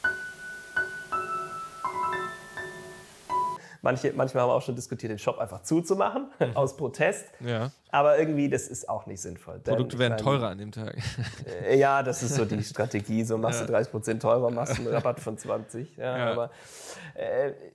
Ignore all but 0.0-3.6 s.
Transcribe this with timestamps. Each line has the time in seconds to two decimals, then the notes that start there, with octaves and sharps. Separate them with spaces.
0.04 F#6
0.76 F#6
1.12 E6
1.84 C6
1.94 B5
2.03 E6
2.13 A6
2.57 A6
3.30 B5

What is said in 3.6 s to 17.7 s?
manche, manchmal haben wir auch schon diskutiert, den Shop einfach zuzumachen, mhm. aus Protest. Ja. Aber irgendwie, das ist auch nicht sinnvoll. Produkte werden teurer an dem Tag. Äh, ja, das ist so die Strategie. So machst ja. du 30 Prozent teurer, machst einen Rabatt von 20. Ja, ja. Aber, äh,